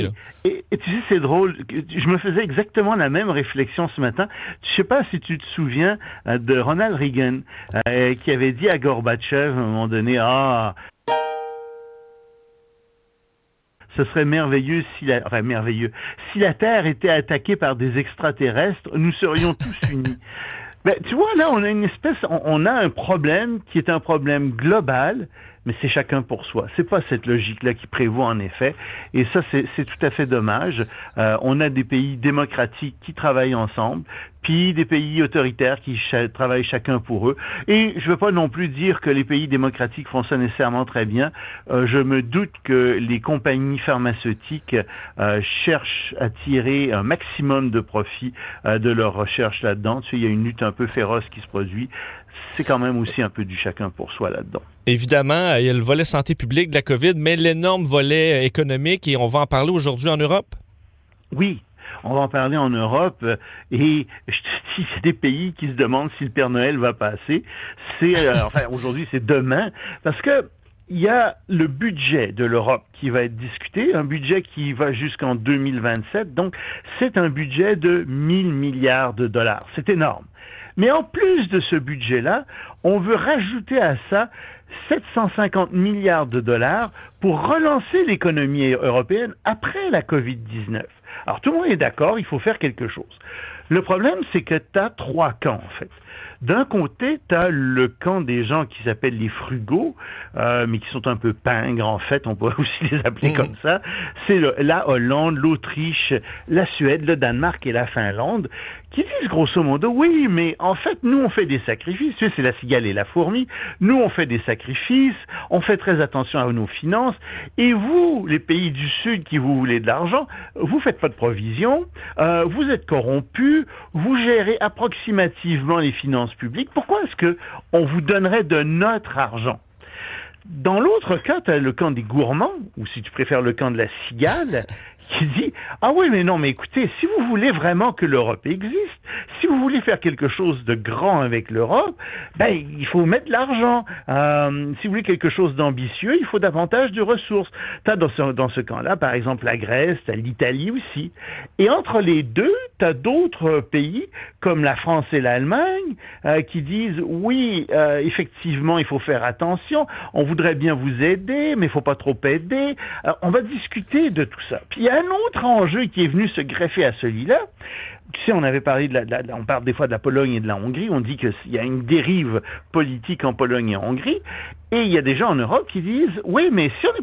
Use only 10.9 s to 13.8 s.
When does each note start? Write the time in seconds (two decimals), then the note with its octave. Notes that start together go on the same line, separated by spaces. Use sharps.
11.08 A#4 D#5 G5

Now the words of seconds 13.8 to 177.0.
ce serait merveilleux si la, enfin merveilleux, si la Terre était attaquée par des extraterrestres, nous serions tous unis. Ben, tu vois, là, on a une espèce, on, on a un problème qui est un problème global, mais c'est chacun pour soi. C'est pas cette logique-là qui prévaut en effet, et ça, c'est tout à fait dommage. Euh, on a des pays démocratiques qui travaillent ensemble, puis des pays autoritaires qui travaillent chacun pour eux. Et je ne veux pas non plus dire que les pays démocratiques font ça nécessairement très bien. Euh, je me doute que les compagnies pharmaceutiques euh, cherchent à tirer un maximum de profit euh, de leur recherche là-dedans. Tu sais, il y a une lutte un peu féroce qui se produit. C'est quand même aussi un peu du chacun pour soi là-dedans. Évidemment, il y a le volet santé publique de la COVID, mais l'énorme volet euh, économique, et on va en parler aujourd'hui en Europe. Oui, on va en parler en Europe euh, et je te dis, c'est des pays qui se demandent si le Père Noël va passer. C'est euh, enfin aujourd'hui, c'est demain parce que il y a le budget de l'Europe qui va être discuté, un budget qui va jusqu'en 2027. Donc, c'est un budget de 1000 milliards de dollars. C'est énorme. Mais en plus de ce budget-là, on veut rajouter à ça 750 milliards de dollars pour relancer l'économie européenne après la COVID-19. Alors tout le monde est d'accord, il faut faire quelque chose. Le problème, c'est que tu as trois camps, en fait. D'un côté, tu as le camp des gens qui s'appellent les frugaux, euh, mais qui sont un peu pingres, en fait, on pourrait aussi les appeler comme ça. C'est la Hollande, l'Autriche, la Suède, le Danemark et la Finlande, qui disent grosso modo, oui, mais en fait, nous, on fait des sacrifices. Tu sais, c'est la cigale et la fourmi. Nous, on fait des sacrifices, on fait très attention à nos finances. Et vous, les pays du Sud qui vous voulez de l'argent, vous faites pas de provisions, euh, vous êtes corrompus, vous gérez approximativement les finances publiques. Pourquoi est-ce que on vous donnerait de notre argent? Dans l'autre cas, tu as le camp des gourmands, ou si tu préfères le camp de la cigale, qui dit Ah oui, mais non, mais écoutez, si vous voulez vraiment que l'Europe existe, si vous voulez faire quelque chose de grand avec l'Europe, ben il faut mettre de l'argent. Euh, si vous voulez quelque chose d'ambitieux, il faut davantage de ressources. Tu as dans ce, dans ce camp-là, par exemple, la Grèce, tu as l'Italie aussi. Et entre les deux, tu as d'autres pays, comme la France et l'Allemagne, euh, qui disent oui, euh, effectivement, il faut faire attention, on voudrait bien vous aider, mais il faut pas trop aider. On va discuter de tout ça. Un autre enjeu qui est venu se greffer à celui-là. Tu sais, on avait parlé de la, de la- on parle des fois de la Pologne et de la Hongrie. On dit qu'il y a une dérive politique en Pologne et en Hongrie. Et il y a des gens en Europe qui disent, oui, mais si on est